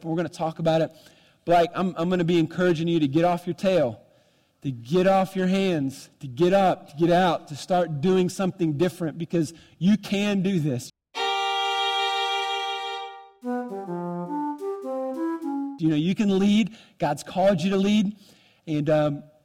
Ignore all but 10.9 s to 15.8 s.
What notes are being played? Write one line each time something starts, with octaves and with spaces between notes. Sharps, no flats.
G4 A#4
B3
G3
F3
D4
G4
C4
E4
C#4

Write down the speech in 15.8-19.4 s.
You know, you can lead. God's called you to lead. And um,